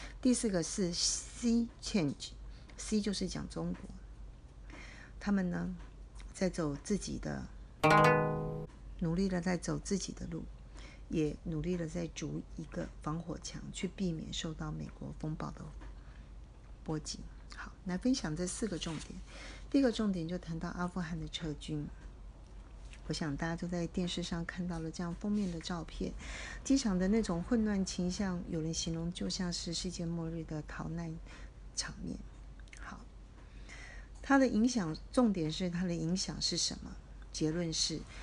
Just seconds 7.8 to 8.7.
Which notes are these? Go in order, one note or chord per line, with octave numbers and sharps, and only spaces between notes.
D#3
G#3
B2
B3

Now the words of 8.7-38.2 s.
努力的在走自己的路。也努力的在筑一个防火墙，去避免受到美国风暴的波及。好，来分享这四个重点。第一个重点就谈到阿富汗的撤军。我想大家都在电视上看到了这样封面的照片，机场的那种混乱倾向，有人形容就像是世界末日的逃难场面。好，它的影响重点是它的影响是什么？结论是。